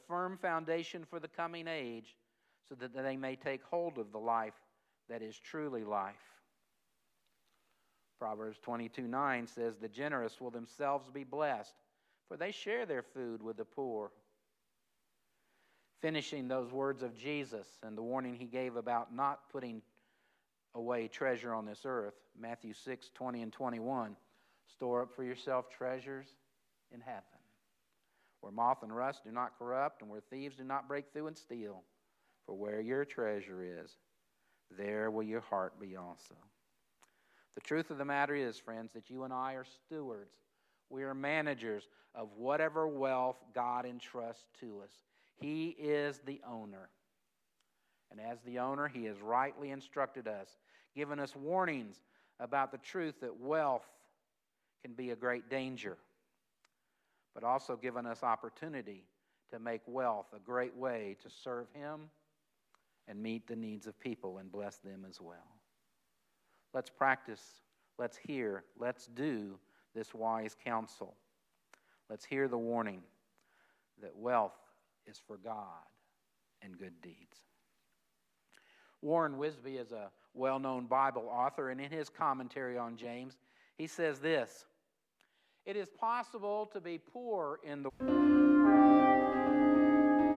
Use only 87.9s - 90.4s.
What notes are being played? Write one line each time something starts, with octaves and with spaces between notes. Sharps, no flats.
C4
D4 F4
C4
D4
D#4 G4
D4
C4
D4
G#4
C4
D4
D#4
D#4
D#4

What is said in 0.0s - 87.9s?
firm foundation for the coming age, so that they may take hold of the life that is truly life. Proverbs 22 9 says, The generous will themselves be blessed for they share their food with the poor. Finishing those words of Jesus and the warning he gave about not putting away treasure on this earth, Matthew 6 20 and 21. Store up for yourself treasures in heaven, where moth and rust do not corrupt, and where thieves do not break through and steal. For where your treasure is, there will your heart be also. The truth of the matter is, friends, that you and I are stewards. We are managers of whatever wealth God entrusts to us. He is the owner. And as the owner, He has rightly instructed us, given us warnings about the truth that wealth can be a great danger, but also given us opportunity to make wealth a great way to serve Him and meet the needs of people and bless them as well. Let's practice, let's hear, let's do this wise counsel. Let's hear the warning that wealth is for God and good deeds. Warren Wiersbe is a well known Bible author, and in his commentary on James, he says this It is possible to be poor in the